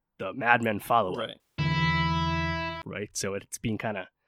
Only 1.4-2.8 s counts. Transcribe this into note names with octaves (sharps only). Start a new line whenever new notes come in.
E1 D3 E3 E4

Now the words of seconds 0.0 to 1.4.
the Mad Men follow up, Right.